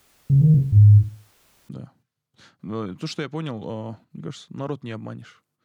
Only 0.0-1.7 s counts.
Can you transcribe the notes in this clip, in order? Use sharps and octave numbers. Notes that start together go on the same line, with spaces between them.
C#3
D#3
C#3
G#2